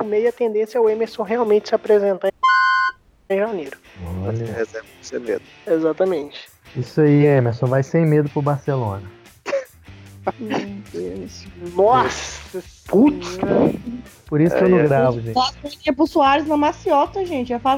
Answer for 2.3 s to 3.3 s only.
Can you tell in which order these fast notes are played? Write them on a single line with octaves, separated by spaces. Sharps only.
C6 F#6 G6